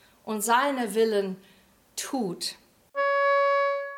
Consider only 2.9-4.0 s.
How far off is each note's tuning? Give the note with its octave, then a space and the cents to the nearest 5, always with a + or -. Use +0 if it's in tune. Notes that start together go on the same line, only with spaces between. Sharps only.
C#5 +20